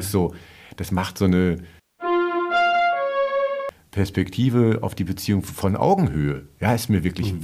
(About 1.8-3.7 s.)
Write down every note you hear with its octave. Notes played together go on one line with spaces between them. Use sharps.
F4
F5
C#5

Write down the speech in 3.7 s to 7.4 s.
Perspektive auf die Beziehung von Augenhöhe. Ja, ist mir wirklich mhm.